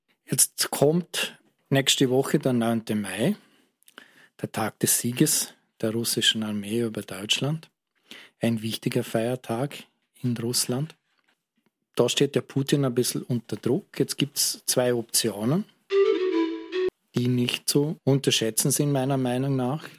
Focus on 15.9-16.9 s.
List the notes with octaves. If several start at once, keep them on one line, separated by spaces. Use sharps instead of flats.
G4
A4
E4
F#4
E4
F#4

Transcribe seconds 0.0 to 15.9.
Jetzt kommt nächste Woche der 9. Mai, der Tag des Sieges der russischen Armee über Deutschland. Ein wichtiger Feiertag in Russland. Da steht der Putin ein bisschen unter Druck. Jetzt gibt es zwei Optionen,